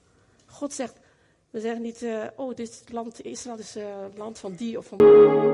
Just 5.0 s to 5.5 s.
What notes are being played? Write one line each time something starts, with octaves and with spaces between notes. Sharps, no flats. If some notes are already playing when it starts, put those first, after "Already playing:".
Already playing: D#3 A#3 C#4 G#4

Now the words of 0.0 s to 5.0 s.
God zegt, we zeggen niet, uh, oh, dit land, Israël is uh, land van die of van